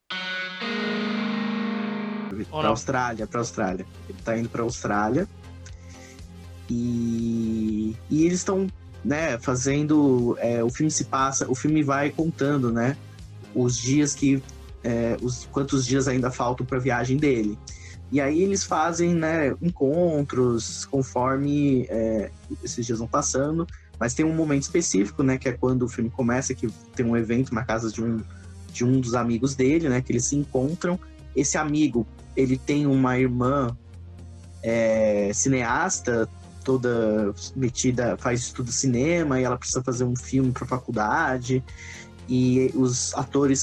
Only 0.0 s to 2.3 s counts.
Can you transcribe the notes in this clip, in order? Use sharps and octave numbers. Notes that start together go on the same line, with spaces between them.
F#3
G#3 A#3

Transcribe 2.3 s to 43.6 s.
eu ver. Pra? Austrália, pra Austrália. Ele tá indo pra Austrália. E, e eles estão, né, fazendo. é, o filme se passa, o filme vai contando, né? Os dias que. é, os, quantos dias ainda faltam pra viagem dele. E aí eles fazem, né, encontros conforme é, esses dias vão passando. Mas tem um momento específico, né, que é quando o filme começa, que tem um evento na casa de um, de um dos amigos dele, né, que eles se encontram. Esse amigo, ele tem uma irmã é, cineasta, toda metida, faz estudo cinema e ela precisa fazer um filme para faculdade. E os atores